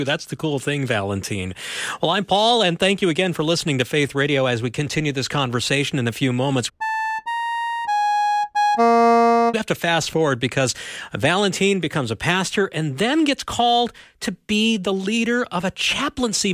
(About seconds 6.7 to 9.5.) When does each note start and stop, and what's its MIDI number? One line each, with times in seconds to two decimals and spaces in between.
6.81 7.18 81
7.27 7.85 82
7.88 8.43 80
8.55 8.74 80
8.78 9.49 58